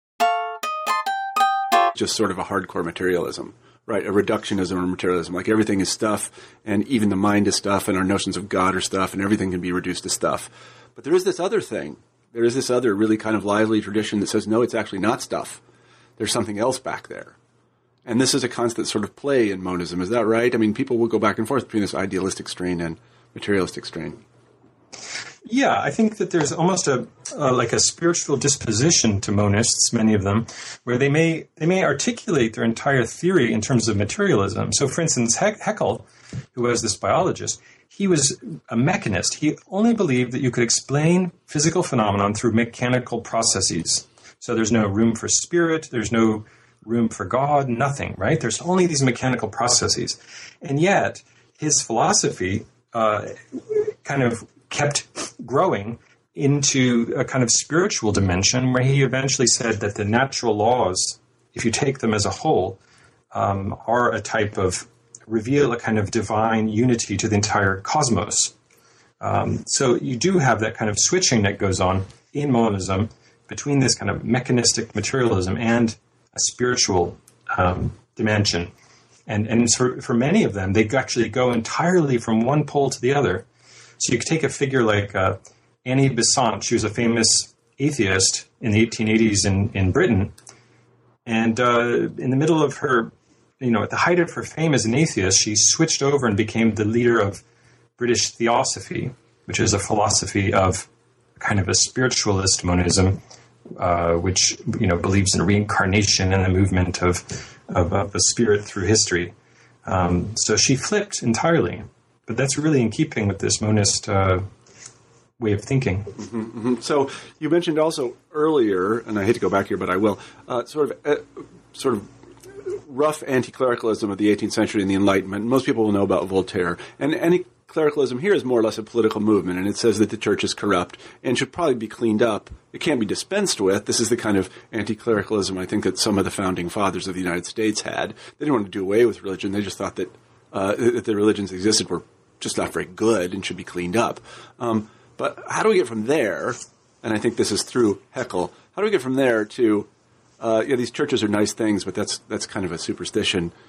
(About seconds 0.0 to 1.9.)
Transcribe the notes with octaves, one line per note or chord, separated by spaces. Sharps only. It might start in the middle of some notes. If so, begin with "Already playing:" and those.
A4 F5 C#6
D#5
D#5 A5 C6
G5
G5 D#6
F4 G4 A4 C#5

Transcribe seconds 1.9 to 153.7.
just sort of a hardcore materialism, right? A reductionism or materialism, like everything is stuff, and even the mind is stuff, and our notions of God are stuff, and everything can be reduced to stuff." But there is this other thing. There is this other really kind of lively tradition that says, "No, it's actually not stuff. There's something else back there." And this is a constant sort of play in monism. Is that right? I mean, people will go back and forth between this idealistic strain and materialistic strain. Yeah, I think that there's almost a like a spiritual disposition to monists, many of them, where they may they may articulate their entire theory in terms of materialism. So, for instance, He- Haeckel, who was this biologist, he was a mechanist. He only believed that you could explain physical phenomenon through mechanical processes. So, there's no room for spirit. There's no room for God. Nothing. Right? There's only these mechanical processes, and yet his philosophy uh, kind of kept growing into a kind of spiritual dimension where he eventually said that the natural laws, if you take them as a whole, um, are a type of reveal a kind of divine unity to the entire cosmos. Um, so you do have that kind of switching that goes on in monism between this kind of mechanistic materialism and a spiritual um, dimension. And, and for, for many of them, they actually go entirely from one pole to the other. So you could take a figure like uh, Annie Besant. She was a famous atheist in the 1880s in, in Britain. And uh, in the middle of her, you know, at the height of her fame as an atheist, she switched over and became the leader of British Theosophy, which is a philosophy of kind of a spiritualist monism, uh, which you know believes in reincarnation and the movement of of, of the spirit through history. Um, so she flipped entirely, but that's really in keeping with this monist uh, way of thinking. Mm-hmm, mm-hmm. So you mentioned also earlier, and I hate to go back here, but I will. Uh, sort of, uh, sort of rough anti-clericalism of the 18th century and the Enlightenment. Most people will know about Voltaire, and any clericalism here is more or less a political movement, and it says that the church is corrupt and should probably be cleaned up. It can't be dispensed with. This is the kind of anti-clericalism I think that some of the founding fathers of the United States had. They didn't want to do away with religion. They just thought that uh, that the religions existed were just not very good and should be cleaned up. Um, but how do we get from there? And I think this is through Haeckel. How do we get from there to uh, yeah, these churches are nice things, but that's that's kind of a superstition,